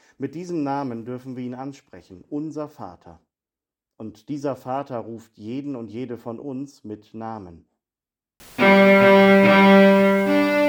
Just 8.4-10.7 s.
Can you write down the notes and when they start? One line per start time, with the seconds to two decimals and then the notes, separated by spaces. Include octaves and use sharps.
8.58 G3
9.00 G3
9.43 G3
10.27 D4